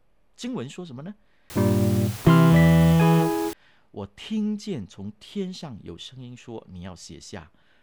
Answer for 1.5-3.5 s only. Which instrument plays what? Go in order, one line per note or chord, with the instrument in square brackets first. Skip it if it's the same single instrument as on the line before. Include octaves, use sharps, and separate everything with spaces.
[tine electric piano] G2 A#2 G3
[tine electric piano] C3 C6 F6 [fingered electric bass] E3
[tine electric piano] E2 D5 B6
E4 G#4 G#5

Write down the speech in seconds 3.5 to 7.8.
我听见从天上有声音说：“你要写下，